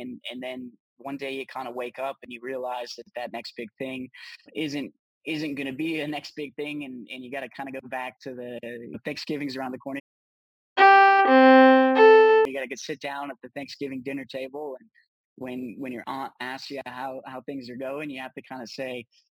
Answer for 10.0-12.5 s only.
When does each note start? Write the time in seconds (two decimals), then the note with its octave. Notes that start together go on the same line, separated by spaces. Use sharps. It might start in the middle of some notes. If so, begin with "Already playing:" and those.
10.77 G4
11.27 C4
11.95 A4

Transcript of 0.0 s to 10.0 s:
And and then one day you kind of wake up and you realize that that next big thing isn't isn't going to be a next big thing. And, and you got to kind of go back to the thanksgiving's around the corner.